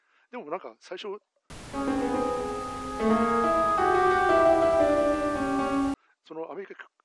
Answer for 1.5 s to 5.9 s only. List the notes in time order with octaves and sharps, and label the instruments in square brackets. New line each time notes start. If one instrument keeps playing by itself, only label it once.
[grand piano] C#4 [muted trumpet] G#4
[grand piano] C4
B3
C4
[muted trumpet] G#4
[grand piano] A3
[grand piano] A#3 [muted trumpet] G#4
[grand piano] E4
[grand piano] F#4 [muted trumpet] G4
[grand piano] F#4
F#4
E4
[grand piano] E4 [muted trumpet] G4
[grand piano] E4
D4
D4
D4
C#4
C#4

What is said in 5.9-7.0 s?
そのアメリカ